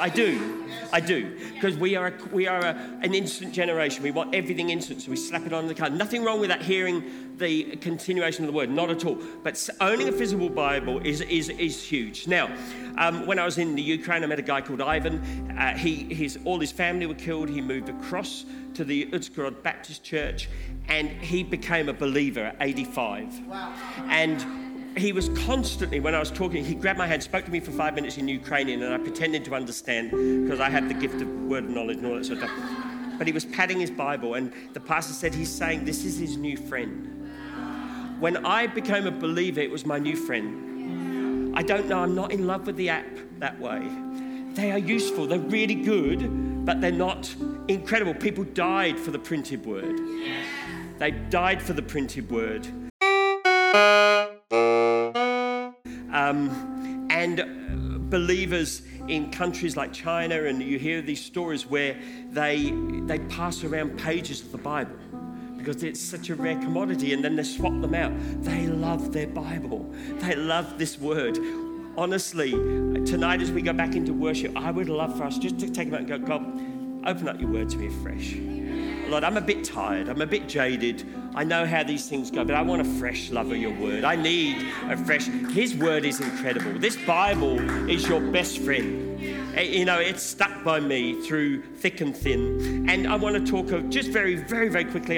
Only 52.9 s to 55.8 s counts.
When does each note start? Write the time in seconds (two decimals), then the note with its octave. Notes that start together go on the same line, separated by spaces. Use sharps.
53.02 G4
53.45 F#4
53.73 G#3
54.52 A#2
55.15 B3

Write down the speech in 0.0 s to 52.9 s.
I do, I do, because we are a, we are a, an instant generation. We want everything instant, so we slap it on the card. Nothing wrong with that. Hearing the continuation of the word, not at all. But owning a physical Bible is is is huge. Now. Um, when I was in the Ukraine, I met a guy called Ivan. Uh, he, his, all his family were killed. He moved across to the Uzhgorod Baptist Church, and he became a believer at 85. Wow. And he was constantly, when I was talking, he grabbed my hand, spoke to me for five minutes in Ukrainian, and I pretended to understand because I had the gift of word knowledge and all that sort of stuff. But he was patting his Bible, and the pastor said he's saying this is his new friend. When I became a believer, it was my new friend. I don't know, I'm not in love with the app that way. They are useful, they're really good, but they're not incredible. People died for the printed word. They died for the printed word.